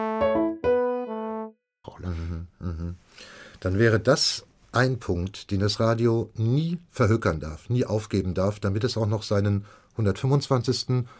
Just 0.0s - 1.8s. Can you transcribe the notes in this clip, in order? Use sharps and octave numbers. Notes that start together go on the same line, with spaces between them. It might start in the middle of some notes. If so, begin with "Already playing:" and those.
Already playing: A3
C#5
E4
B3 B4
A3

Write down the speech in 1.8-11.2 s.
Rolle. Mhm. Mhm. Dann wäre das ein Punkt, den das Radio nie verhökern darf, nie aufgeben darf, damit es auch noch seinen 125.